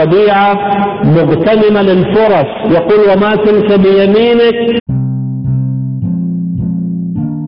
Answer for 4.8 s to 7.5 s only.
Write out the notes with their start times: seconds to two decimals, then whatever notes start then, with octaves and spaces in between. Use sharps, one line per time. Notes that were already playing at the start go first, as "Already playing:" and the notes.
4.89 C3 G3 C4
5.44 C3 G3 C4
6.02 A#2 F3 G#3 C4
6.58 A#2 F3 G#3 C4
7.15 D#3 A#3 D4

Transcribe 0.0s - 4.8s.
طبيعة مغتنمة للفرص. يقول وما تلك بيمينك؟